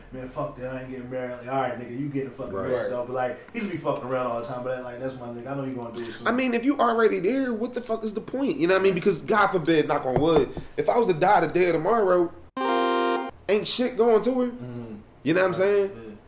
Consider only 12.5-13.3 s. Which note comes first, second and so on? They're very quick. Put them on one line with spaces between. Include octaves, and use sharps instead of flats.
C4 G4 A#4 F4